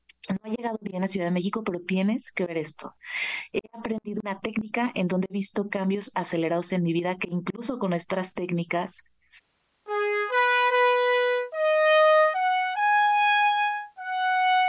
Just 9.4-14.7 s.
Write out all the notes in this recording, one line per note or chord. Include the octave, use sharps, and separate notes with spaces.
G#4
B4
B4
D#5
F#5
G#5
F#5